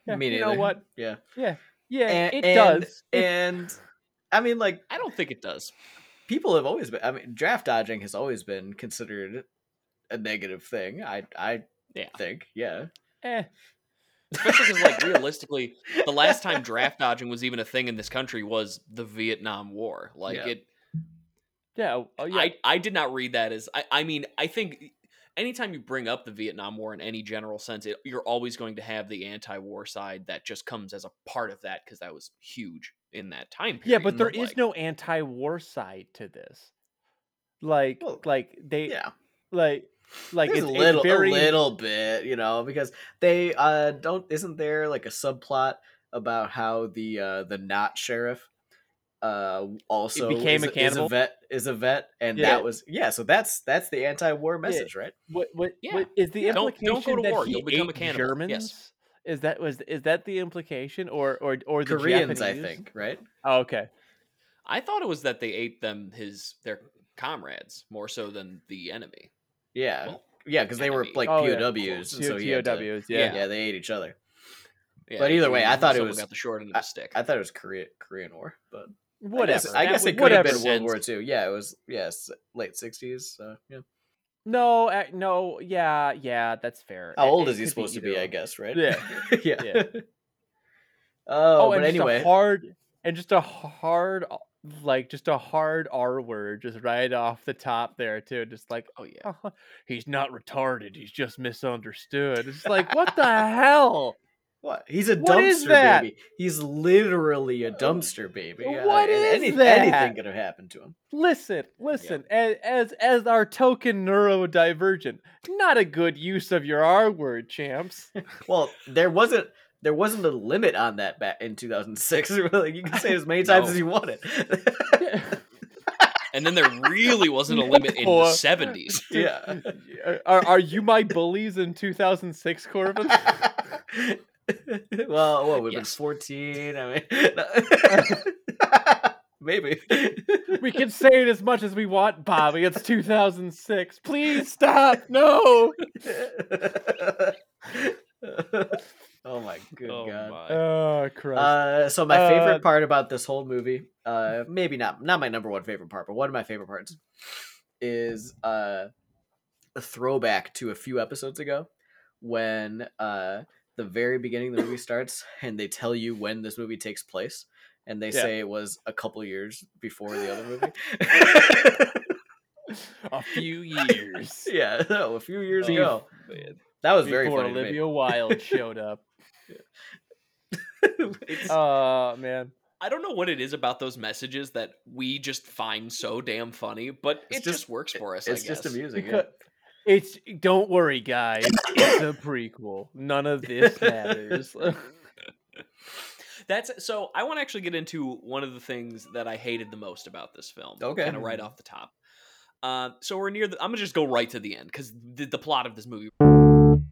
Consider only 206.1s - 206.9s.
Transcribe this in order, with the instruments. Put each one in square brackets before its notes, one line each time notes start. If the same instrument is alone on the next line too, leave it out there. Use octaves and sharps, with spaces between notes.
[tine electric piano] D2 D3